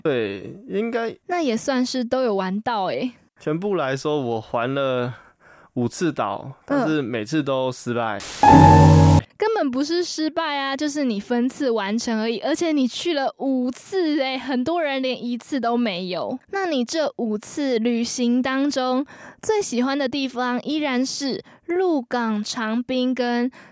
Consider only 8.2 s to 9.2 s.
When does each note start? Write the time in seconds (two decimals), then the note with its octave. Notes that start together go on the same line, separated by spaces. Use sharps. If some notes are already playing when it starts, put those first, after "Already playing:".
8.43 G#5
8.48 F#1 F#2 D#3 A5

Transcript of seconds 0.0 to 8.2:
对，应该那也算是都有玩到诶。全部来说，我还了。五次岛，但是每次都失败。